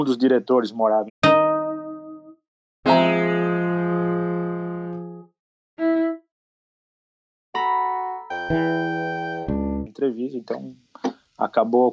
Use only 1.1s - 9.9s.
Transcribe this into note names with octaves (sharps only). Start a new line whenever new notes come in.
D#4
F3 G#3 C4 E5 A#5
E4
F#4 A4 A#5 B5
F2 G5
E2 E3
C#2 D4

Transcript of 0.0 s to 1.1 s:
dos diretores morava